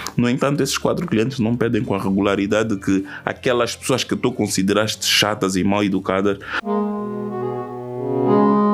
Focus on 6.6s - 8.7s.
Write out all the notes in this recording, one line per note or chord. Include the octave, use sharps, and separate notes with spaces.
G#3 A#3
B2
B2 F#4
G#4
F#4
B2
C#3
G#3 G#4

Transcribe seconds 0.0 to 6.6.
No entanto, esses quatro clientes não pedem com a regularidade que aquelas pessoas que tu consideraste chatas e mal educadas